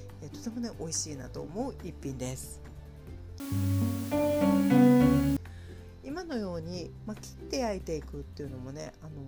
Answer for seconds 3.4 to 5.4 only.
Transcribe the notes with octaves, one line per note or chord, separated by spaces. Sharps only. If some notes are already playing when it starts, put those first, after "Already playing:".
Already playing: C#4
G2
A#3
F#1 D4
G3 C#4
C#3 B3
D2 C#4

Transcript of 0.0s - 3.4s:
え、とてもね美味しいなと思う一品です。